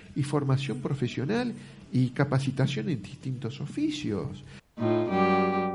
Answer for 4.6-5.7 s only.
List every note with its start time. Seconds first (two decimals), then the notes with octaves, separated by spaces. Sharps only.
4.78 A2 D#4 F4
5.09 F#2 G3 G4